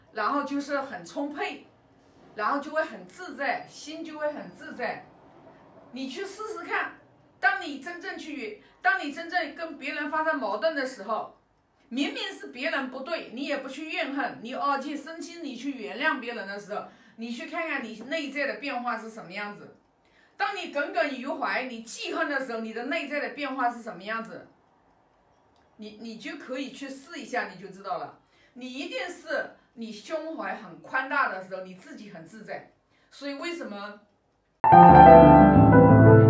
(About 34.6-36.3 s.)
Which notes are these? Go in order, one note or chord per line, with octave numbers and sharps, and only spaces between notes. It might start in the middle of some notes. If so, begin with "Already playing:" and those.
A5
F3 G5
A5
D2
G5
B3 E5
D3
G3
A1
C4 B4
A2
C3 A4